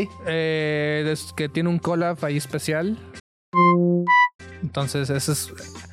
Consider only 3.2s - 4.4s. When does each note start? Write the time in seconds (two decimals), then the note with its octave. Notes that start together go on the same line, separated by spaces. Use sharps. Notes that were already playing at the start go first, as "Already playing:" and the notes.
3.54 F3 C6
4.08 B5